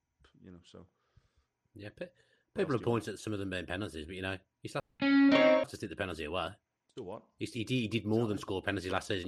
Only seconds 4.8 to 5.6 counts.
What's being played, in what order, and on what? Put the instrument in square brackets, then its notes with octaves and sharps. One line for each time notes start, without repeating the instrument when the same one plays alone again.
[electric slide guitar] C#4
[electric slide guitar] C4 [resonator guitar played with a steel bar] D#4 C#5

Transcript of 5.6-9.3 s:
has to stick the penalty away. What? He, he, did, he did more than score penalties last season.